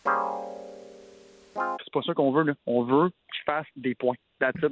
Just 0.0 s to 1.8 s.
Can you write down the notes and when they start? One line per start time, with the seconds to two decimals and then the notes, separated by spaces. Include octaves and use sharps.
0.05 G3 A#3 C#4 G#4 C5
1.56 G#3 C4 F4